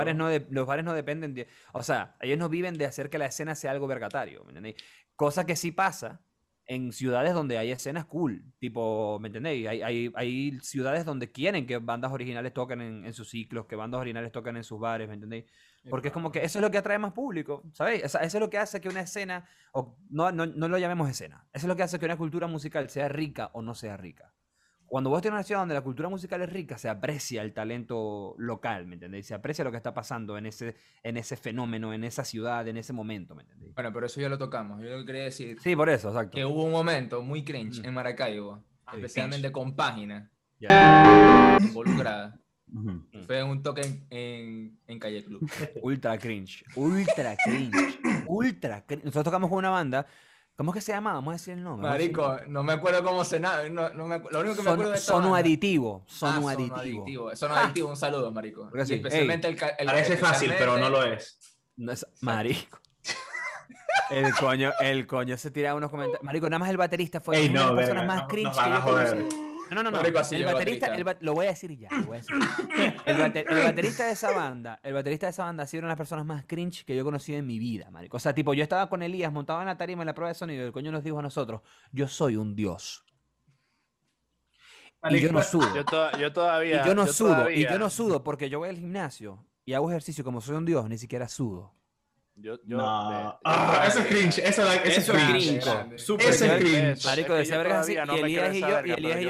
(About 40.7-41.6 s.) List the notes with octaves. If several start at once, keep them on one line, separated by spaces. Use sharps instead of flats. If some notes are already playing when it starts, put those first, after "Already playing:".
Already playing: A1 G3
D#3
G#2
B3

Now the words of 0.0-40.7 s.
bares no, de- los bares no dependen de, o sea, ellos no viven de hacer que la escena sea algo vergatario, ¿me entendéis? Cosa que sí pasa en ciudades donde hay escenas cool, tipo, ¿me entendéis? Hay, hay, hay ciudades donde quieren que bandas originales toquen en, en sus ciclos, que bandas originales toquen en sus bares, ¿me entendéis? Porque es como que eso es lo que atrae más público, ¿sabéis? O sea, eso es lo que hace que una escena, o no, no, no lo llamemos escena, eso es lo que hace que una cultura musical sea rica o no sea rica. Cuando vos tienes una ciudad donde la cultura musical es rica, se aprecia el talento local, ¿me entendéis? Se aprecia lo que está pasando en ese, en ese fenómeno, en esa ciudad, en ese momento, ¿me entendéis? Bueno, pero eso ya lo tocamos. Yo lo que quería decir Sí, por eso, exacto. que hubo un momento muy cringe Ujú. en Maracaibo, Sí. especialmente con página Ya.